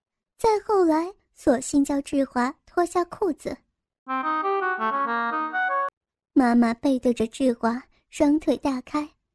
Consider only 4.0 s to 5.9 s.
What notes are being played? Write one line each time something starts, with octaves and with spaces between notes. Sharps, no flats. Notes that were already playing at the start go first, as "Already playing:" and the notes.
C4
D#4
G4
F#4
A3
C#4
A#3
D#4
F#5
C#5